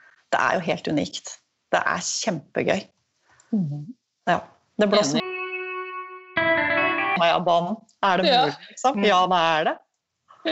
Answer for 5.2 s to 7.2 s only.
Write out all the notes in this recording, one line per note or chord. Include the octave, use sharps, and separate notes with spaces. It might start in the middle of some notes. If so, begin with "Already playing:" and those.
Already playing: F#4
E4
D4
E4
F#4
G4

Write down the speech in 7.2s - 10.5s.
meg av banen. Er det mulig, liksom? Ja, det er det.